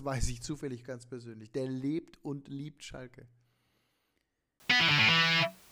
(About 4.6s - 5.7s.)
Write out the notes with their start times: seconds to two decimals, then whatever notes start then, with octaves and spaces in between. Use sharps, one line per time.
4.70 B3
4.80 E3
4.89 D3
4.99 A2
5.08 E3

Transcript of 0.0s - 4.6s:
weiß ich zufällig ganz persönlich. Der lebt und liebt Schalke.